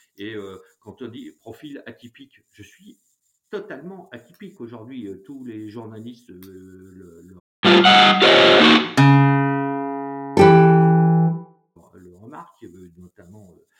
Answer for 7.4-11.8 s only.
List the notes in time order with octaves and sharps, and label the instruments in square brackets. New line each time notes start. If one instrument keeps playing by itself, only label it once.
[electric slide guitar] A2 G3 F4
G3 D#5 F#5
F4 G4 A4 C5 C#5 D#5
A#3 D#4 F#4
[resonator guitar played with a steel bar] C#3
[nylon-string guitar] E3 G4 A4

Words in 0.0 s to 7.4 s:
Et euh, quand on dit profil atypique, je suis totalement atypique. Aujourd'hui, euh, tous les journalistes euh,